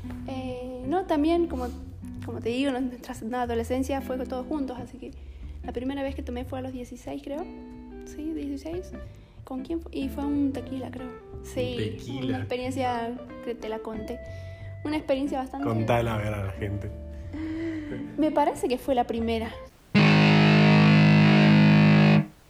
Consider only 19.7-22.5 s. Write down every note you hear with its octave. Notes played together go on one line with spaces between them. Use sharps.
D#3 G#3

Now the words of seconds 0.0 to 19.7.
Eh, no, también, como, como te digo, nuestra adolescencia fue todos juntos, así que la primera vez que tomé fue a los 16, creo. Sí, 16. ¿Con quién fue? Y fue un tequila, creo. Sí, tequila. una experiencia que te la conté. Una experiencia bastante... Contala a ver a la gente. Me parece que fue la primera.